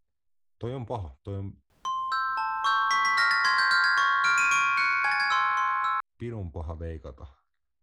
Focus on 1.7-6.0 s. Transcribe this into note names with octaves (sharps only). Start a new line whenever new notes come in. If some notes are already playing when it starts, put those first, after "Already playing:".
C6
E6 G6
A5
C#6 E6 G6
C#6 B6
B6
F6 A#6
A6
C6 G#6
G6
F6 G6
G#6
C#6 A6
F6 D7
D#7
C#6 D7
F#6 C#7
G#5 G#6
A6
G#6
C6 E6
C6
E6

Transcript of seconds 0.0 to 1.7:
toi on paha, toi on